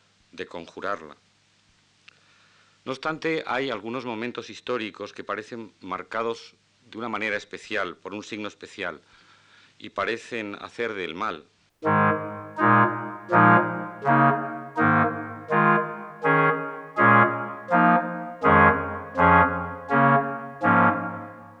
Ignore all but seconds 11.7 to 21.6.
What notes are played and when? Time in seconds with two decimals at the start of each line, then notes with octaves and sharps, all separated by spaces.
11.84 G#2 D#3 G#3
12.57 A#2 G#3 D#4
13.30 A#2 F3 G#3 D#4
14.04 C#3 A#3 D#4
14.77 G#2 D#3 A#3 D#4
15.50 D#3 G#3 F4
16.24 D#3 C#4 G#4
16.97 A#2 G#3 C#4 G#4
17.70 F3 A#3 D#4
18.43 F2 D#3 G#3 C#4 G#4
19.16 F2 F3 C#4 G#4
19.90 C#3 A#3 C#4
20.63 G#2 F3 A#3 C#4